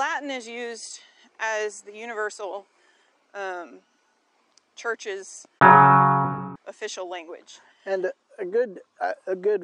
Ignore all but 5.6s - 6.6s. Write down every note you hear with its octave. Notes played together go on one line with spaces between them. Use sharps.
C#3 F#3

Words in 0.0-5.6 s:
Latin is used as the universal um, church's